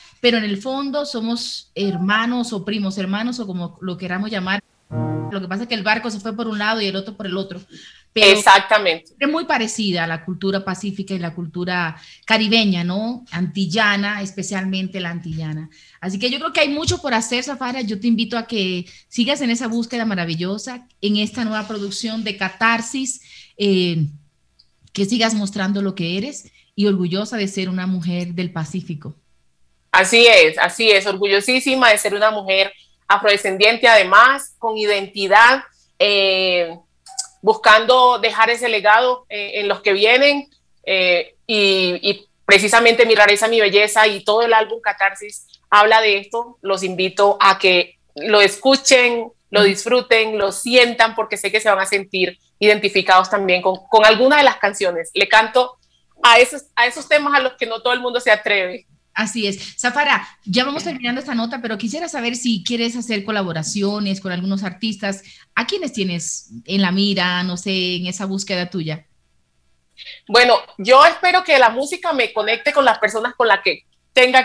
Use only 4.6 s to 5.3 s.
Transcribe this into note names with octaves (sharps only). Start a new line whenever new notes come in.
A#2 D#3